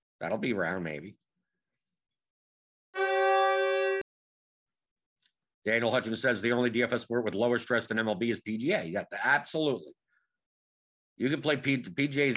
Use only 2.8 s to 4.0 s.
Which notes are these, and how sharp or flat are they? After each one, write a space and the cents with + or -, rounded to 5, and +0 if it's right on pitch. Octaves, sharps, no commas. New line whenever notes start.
G4 -20 C#5 -10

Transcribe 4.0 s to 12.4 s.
Daniel Hutchins says the only DFS sport with lower stress than MLB is PGA. Yeah, absolutely. You can play P- PGA's.